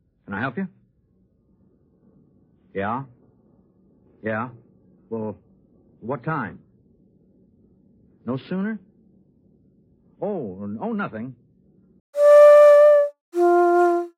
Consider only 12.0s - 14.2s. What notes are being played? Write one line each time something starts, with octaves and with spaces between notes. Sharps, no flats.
D5
F4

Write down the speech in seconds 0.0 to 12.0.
Can I help you? Yeah? Yeah? Well, what time? No sooner? Oh, oh, nothing.